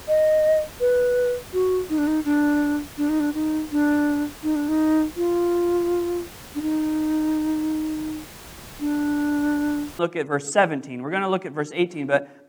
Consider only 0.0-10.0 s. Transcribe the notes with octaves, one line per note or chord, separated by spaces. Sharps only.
D#5
B4
F#4
D#4
D4
D#4
D4
D4
D#4
D4
D#4
D4
D#4
D4
D#4
F4
D4
D#4
D4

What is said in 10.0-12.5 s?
look at verse 17. We're going to look at verse 18, but